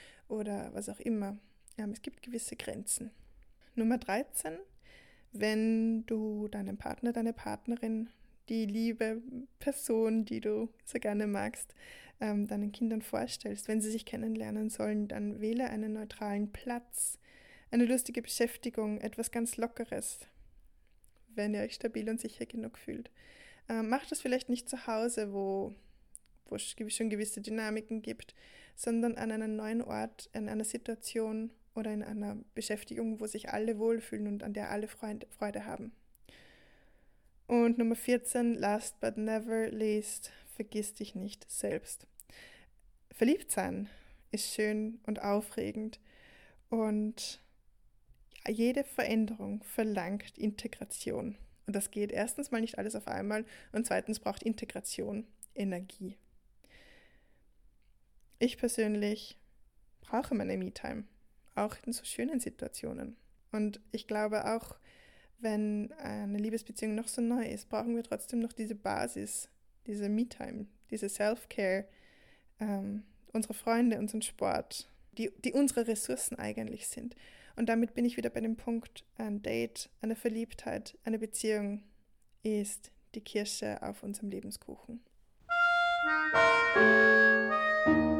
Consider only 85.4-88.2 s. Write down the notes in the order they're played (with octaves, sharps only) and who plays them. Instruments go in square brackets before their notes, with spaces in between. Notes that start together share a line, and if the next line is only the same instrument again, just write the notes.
[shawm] F5
D#4
[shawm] A#4 [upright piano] E5 C6 F#6
[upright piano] A3 G4 [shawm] C#5
[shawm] D#5
[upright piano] D#2 D#4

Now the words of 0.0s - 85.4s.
oder was auch immer. Ähm, es gibt gewisse Grenzen. Nummer 13, wenn du deinem Partner, deine Partnerin die liebe Person, die du so gerne magst, ähm, deinen Kindern vorstellst. Wenn sie sich kennenlernen sollen, dann wähle einen neutralen Platz, eine lustige Beschäftigung, etwas ganz Lockeres, wenn ihr euch stabil und sicher genug fühlt. Ähm, macht das vielleicht nicht zu Hause, wo, wo es schon gewisse Dynamiken gibt, sondern an einem neuen Ort, in einer Situation oder in einer Beschäftigung, wo sich alle wohlfühlen und an der alle Freude haben. Und Nummer 14, last but never least, vergiss dich nicht selbst. Verliebt sein ist schön und aufregend und jede Veränderung verlangt Integration. Und das geht erstens mal nicht alles auf einmal und zweitens braucht Integration Energie. Ich persönlich brauche meine Me-Time, auch in so schönen Situationen. Und ich glaube auch, wenn eine Liebesbeziehung noch so neu ist, brauchen wir trotzdem noch diese Basis, diese Me-Time, diese Self-Care, ähm, unsere Freunde, unseren Sport, die, die unsere Ressourcen eigentlich sind. Und damit bin ich wieder bei dem Punkt, ein Date, eine Verliebtheit, eine Beziehung ist die Kirsche auf unserem Lebenskuchen.